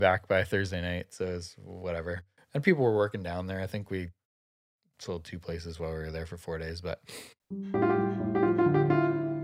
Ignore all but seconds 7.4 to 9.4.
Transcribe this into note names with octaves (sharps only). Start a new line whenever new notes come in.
G3
A2 G4
F4
G4
G3
A2
G4
F3 F4
F4
D3
G4
E4 F4
E4